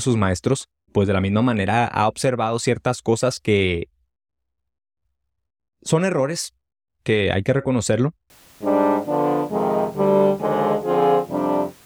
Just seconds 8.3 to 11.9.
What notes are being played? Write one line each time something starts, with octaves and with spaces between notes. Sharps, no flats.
G#2 G3 D4
D3 F3 B3 D4
F2 C3 D#3 G#3
D2 D3 G3
D#2 D3 F3 G#3
D3 F3 C4 F4 G#4
F2 C3 G3 D4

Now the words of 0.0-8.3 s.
sus maestros, pues de la misma manera ha observado ciertas cosas que son errores, que hay que reconocerlo,